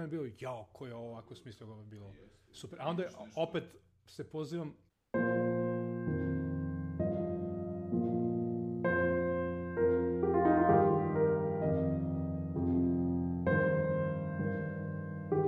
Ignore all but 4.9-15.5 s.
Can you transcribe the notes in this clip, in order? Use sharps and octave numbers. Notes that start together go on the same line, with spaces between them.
A#2 F3 C5
F2 D#3
G2 F3 D#5
A#2 F3
F2 F3 C5
F2 F3 A#4
G4
F4
D#4
F4
G2 D#3 G4
A#4
F2 D#3 D#5
F2 C3 F3
G2 D#3 C5
G2 D#3
D#3 G4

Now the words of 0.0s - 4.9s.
meni je bilo, jao, ko je ovo ovako smislio, ovo je bilo super. A onda je, opet se pozivam,